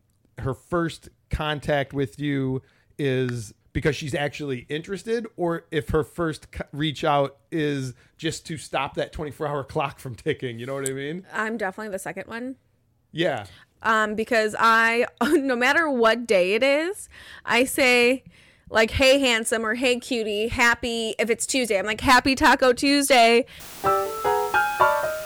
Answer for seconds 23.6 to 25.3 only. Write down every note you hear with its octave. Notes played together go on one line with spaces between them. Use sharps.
G4 D5 E6
A4
G#4 B4 F#5 A#5
G#5 F6 G6
D5 D#5 A5 B5 C#6 F6
D#5